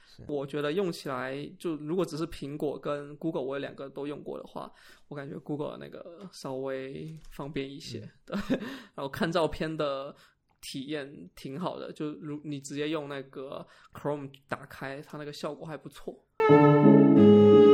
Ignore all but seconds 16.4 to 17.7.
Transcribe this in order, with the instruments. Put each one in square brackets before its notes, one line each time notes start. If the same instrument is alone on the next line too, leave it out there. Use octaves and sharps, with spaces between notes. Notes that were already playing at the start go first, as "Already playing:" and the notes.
Already playing: [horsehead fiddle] A4
[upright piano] D3
G#3 C#4 E4
[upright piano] G#2 [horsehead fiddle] G#4
[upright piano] E3 A3 D4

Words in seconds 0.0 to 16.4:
我觉得用起来就如果只是苹果跟 Google 我两个都用过的话，我感觉 Google 那个稍微方便一些，对，然后看照片的 体验挺好的，就如你直接用那个 Chrome 打开，它那个效果还不错。